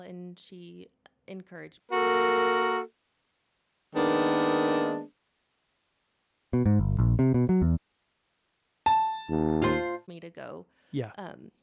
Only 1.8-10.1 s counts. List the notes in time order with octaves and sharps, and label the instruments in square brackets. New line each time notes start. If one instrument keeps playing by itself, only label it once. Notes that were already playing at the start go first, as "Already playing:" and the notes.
[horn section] A#3 F#4 A4 A#4
[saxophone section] D#3 G#3 A#3 B3 D4
[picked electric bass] B2
G#2
G1
A#1
C3
B2
F#3
E2
[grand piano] A5
[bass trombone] D#2
[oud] F4 C5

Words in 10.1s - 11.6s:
me to go yeah, um,